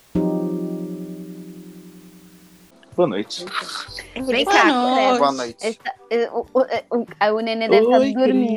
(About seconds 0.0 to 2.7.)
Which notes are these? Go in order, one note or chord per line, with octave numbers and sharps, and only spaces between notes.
F3 F#3 C4 D#4 F4 G4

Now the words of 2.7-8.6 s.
Boa noite. Vem Boa cá. noite. Boa noite. Esta- eh, o, o, eh, o, ah, o nenê deve estar Oi, dormindo.